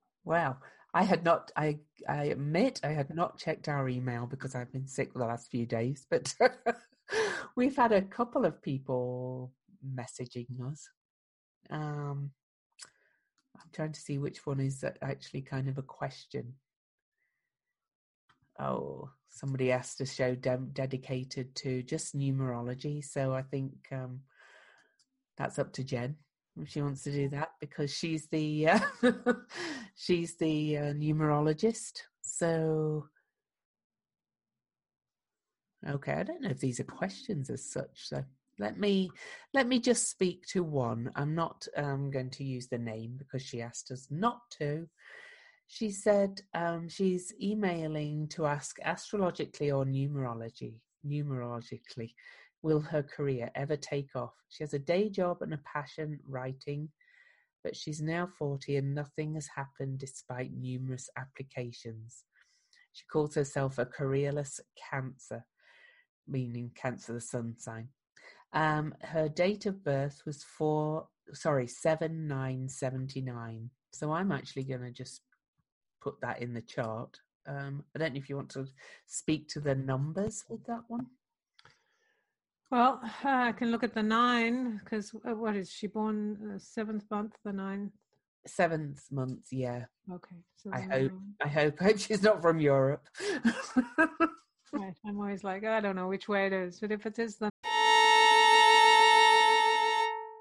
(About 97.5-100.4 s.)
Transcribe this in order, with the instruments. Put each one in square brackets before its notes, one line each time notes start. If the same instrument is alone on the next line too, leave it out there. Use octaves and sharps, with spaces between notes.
[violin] A4 A#5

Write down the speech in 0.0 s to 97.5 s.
Wow. I had not. I I admit I had not checked our email because I've been sick for the last few days. But we've had a couple of people messaging us. Um, I'm trying to see which one is actually kind of a question. Oh, somebody asked a show de- dedicated to just numerology, so I think um, that's up to Jen she wants to do that because she's the uh, she's the uh, numerologist. So okay, I don't know if these are questions as such. So let me let me just speak to one. I'm not um, going to use the name because she asked us not to. She said um, she's emailing to ask astrologically or numerology numerologically will her career ever take off? She has a day job and a passion writing, but she's now 40 and nothing has happened despite numerous applications. She calls herself a careerless Cancer, meaning Cancer, the sun sign. Um, her date of birth was four, sorry, seven nine seventy nine. So I'm actually going to just put that in the chart. Um, I don't know if you want to speak to the numbers with that one. Well, uh, I can look at the nine because uh, what is she born uh, seventh month, the ninth? Seventh month, yeah. Okay. So I hope. I hope. Hope she's not from Europe. right. I'm always like, I don't know which way it is, but if it is the